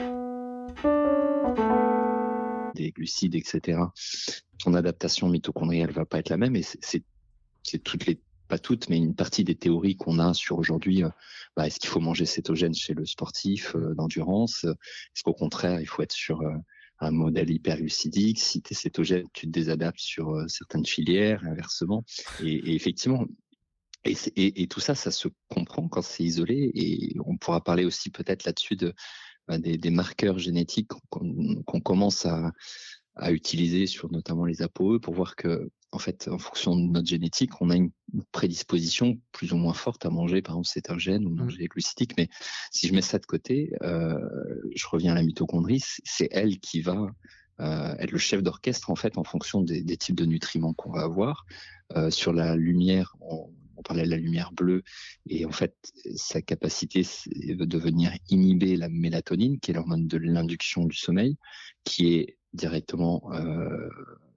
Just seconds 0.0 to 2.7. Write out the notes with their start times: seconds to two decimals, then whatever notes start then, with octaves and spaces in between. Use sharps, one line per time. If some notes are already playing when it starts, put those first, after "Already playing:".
Already playing: B3
0.84 D4
1.05 C#4
1.44 B3
1.58 A3
1.70 B3